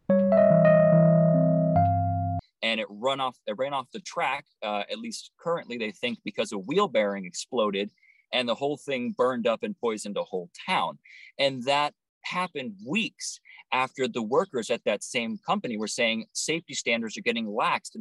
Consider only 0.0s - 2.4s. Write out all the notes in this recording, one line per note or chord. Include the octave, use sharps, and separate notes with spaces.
G3 C#5
E5
D#5
E3
D#5
E3
C4
G2 F5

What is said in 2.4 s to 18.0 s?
and it run off. It ran off the track. Uh, at least currently, they think because a wheel bearing exploded, and the whole thing burned up and poisoned a whole town. And that happened weeks after the workers at that same company were saying safety standards are getting laxed in